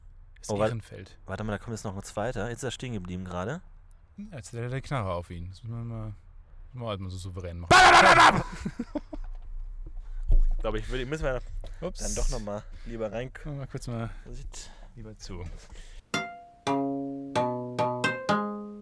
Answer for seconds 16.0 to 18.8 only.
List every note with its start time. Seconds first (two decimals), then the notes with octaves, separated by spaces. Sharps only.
16.14 F5
16.67 C#3
17.35 B2
17.79 B2
18.04 C5
18.29 G#3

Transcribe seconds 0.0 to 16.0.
Das Oh, warte. Ehrenfeld. Warte mal, da kommt jetzt noch ein zweiter. Jetzt ist er stehen geblieben gerade. Hm, Jetzt hat er der Knarre auf ihn. Das muss man mal, mal, halt mal so souverän machen. Ich glaube, ich würde, müssen wir Ups. dann doch nochmal lieber reinkommen. Mal kurz mal Sieht lieber zu.